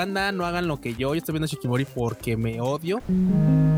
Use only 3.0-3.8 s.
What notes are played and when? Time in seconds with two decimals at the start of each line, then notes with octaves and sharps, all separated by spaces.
3.09 F#3
3.29 D#3 G#3
3.48 C4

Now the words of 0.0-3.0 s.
banda, no hagan lo que yo. Yo estoy viendo Shikimori porque me odio.